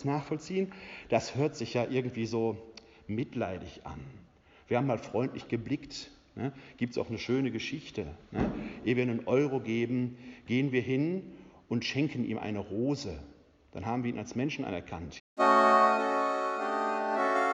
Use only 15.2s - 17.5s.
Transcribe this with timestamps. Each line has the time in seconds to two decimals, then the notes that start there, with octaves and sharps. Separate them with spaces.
15.39 A3 C#4 F#4 D#5
15.98 C#4 F#4 A4
16.57 A3 D4 G4
17.15 C#4 F#4 A4 E5
17.35 F5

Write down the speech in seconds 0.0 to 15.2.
nachvollziehen, das hört sich ja irgendwie so mitleidig an. Wir haben mal freundlich geblickt Ne? Gibt es auch eine schöne Geschichte. Ne? Ehe wir einen Euro geben, gehen wir hin und schenken ihm eine Rose. Dann haben wir ihn als Menschen anerkannt.